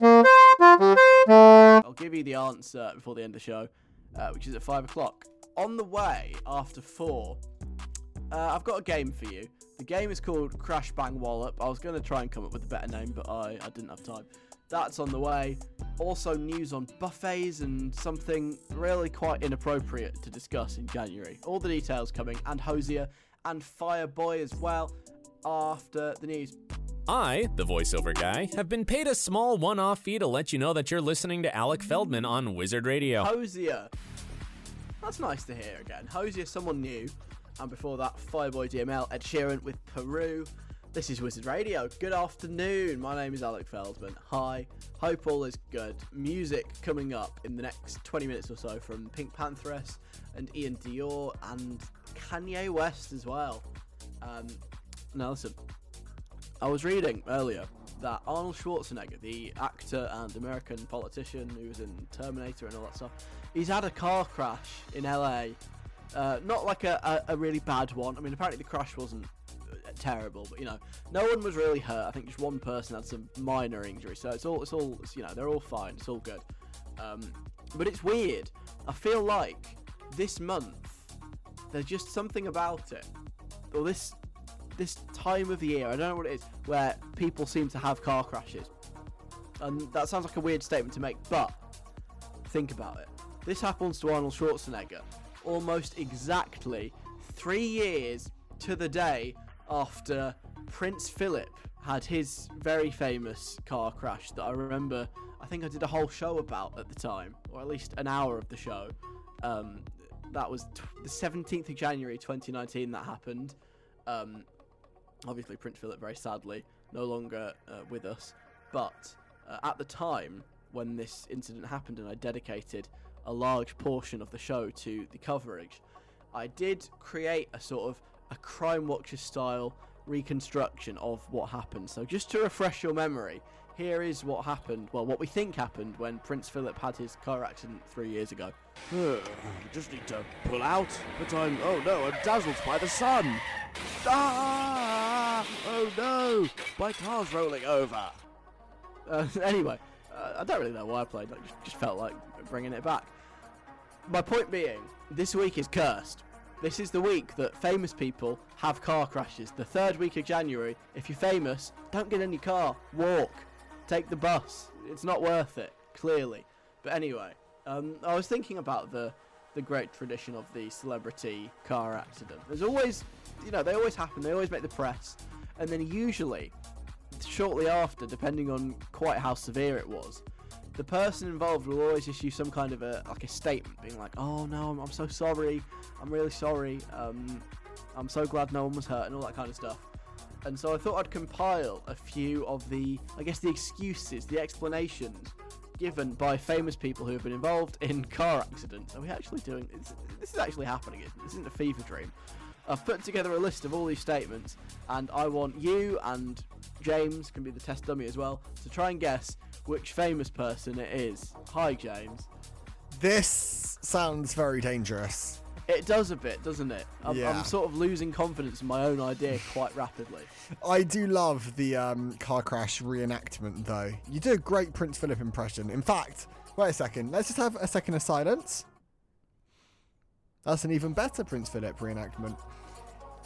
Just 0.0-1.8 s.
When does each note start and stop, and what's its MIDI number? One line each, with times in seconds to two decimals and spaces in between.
0.02 0.21 58
0.24 0.53 72
0.60 0.74 65
0.80 0.93 55
0.96 1.22 72
1.28 1.78 57